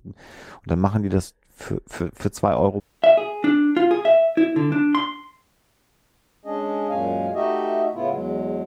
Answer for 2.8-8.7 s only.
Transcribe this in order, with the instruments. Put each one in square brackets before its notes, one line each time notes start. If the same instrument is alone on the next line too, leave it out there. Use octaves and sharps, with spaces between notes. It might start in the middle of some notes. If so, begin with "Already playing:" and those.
[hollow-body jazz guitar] E5
G#4
D4
F4
G#4
E5
E4
D3
D4
C6
[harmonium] G#3 C#4 D4 G#4 D#5
F#2 A#2 G#3 C#4 F5 G#5
A3 D#4 F#4 G4 D#5 E5
A2 C#3 B3 E4 F4
E2 F#3 G#3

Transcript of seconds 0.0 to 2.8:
und dann machen die das für, für, für zwei Euro